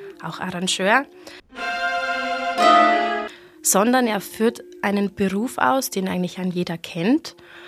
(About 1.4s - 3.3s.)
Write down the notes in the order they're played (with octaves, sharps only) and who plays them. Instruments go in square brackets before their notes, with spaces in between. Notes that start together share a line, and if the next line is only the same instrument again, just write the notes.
[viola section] C4 C5 F5
[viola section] A3 D4 D#4 [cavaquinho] F4 D#5 E5
[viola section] G#4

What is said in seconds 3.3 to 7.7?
sondern er führt einen Beruf aus, den eigentlich an jeder kennt,